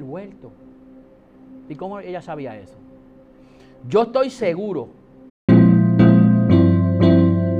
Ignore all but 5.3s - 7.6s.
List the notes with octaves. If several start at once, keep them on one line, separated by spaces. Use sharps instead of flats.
A#2 F3 G#3 C4 E4
A#2 F3 G#3 C4 E4
G2 F3 C4 E4
G2 F3 C4 E4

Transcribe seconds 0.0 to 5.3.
huerto. ¿Y cómo ella sabía eso? Yo estoy seguro,